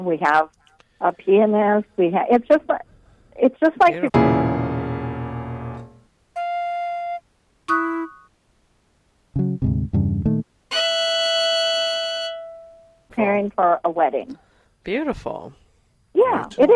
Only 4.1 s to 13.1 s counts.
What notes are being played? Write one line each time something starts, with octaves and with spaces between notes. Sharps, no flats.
E1 A#2 C#3 E3 E4 G#4
F5
E4 C#6 D#6 F#6
C#3 F#3
D2 G#2 C3
E2 G2 C#3
A#2 D#3 A3
E5 F#6